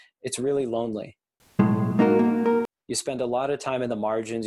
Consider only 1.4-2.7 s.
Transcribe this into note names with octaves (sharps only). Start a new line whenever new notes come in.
B1 A2 G#3
A#3 D#4 F#4 A#4
A#3
A#4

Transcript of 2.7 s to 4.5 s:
you spend a lot of time in the margins.